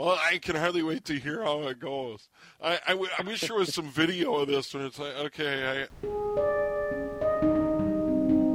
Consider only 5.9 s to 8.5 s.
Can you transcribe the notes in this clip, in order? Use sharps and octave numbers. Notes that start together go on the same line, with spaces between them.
G#4
D5
C#4
D#5
D#4
D#4
G3
C4
D#4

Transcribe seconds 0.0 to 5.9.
Well, I can hardly wait to hear how it goes. I, I, w- I wish there was some video of this when it's like, okay,